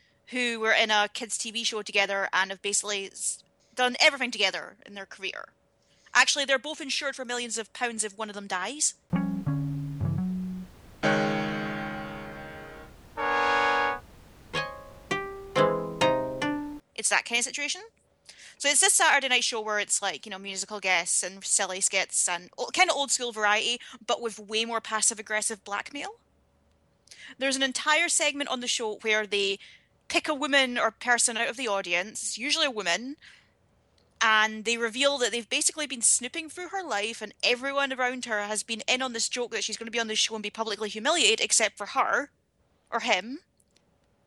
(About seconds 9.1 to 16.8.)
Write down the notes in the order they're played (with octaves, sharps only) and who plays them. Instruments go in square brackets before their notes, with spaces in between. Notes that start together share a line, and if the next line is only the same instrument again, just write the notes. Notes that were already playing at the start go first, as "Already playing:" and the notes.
[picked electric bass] F3 G3 A3 C#4
D3 C#4
G2 C#3 E3
F#3
[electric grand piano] C#2 D#3 G#3 C#5 G5 F#6
[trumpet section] B3 D4 A#4 C#5 G#5
[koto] C5 C#5 D#5 G#5
G4
E3 G#3 C4
C3 D#4 A#5
D4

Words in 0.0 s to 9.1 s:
who were in a kids' TV show together and have basically done everything together in their career. Actually, they're both insured for millions of pounds if one of them dies.